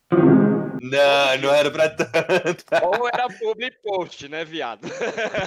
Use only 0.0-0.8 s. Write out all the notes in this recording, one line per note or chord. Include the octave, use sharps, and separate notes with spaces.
F3
D#3
C3
G#3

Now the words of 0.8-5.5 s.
Não, não era pra tanto. Ou era public post, né, viado?